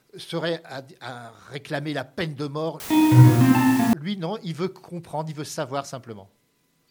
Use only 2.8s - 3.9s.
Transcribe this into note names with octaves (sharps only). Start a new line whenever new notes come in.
D#4
B2
A#2
C4
A5
A#3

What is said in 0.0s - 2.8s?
seraient à, à réclamer la peine de mort.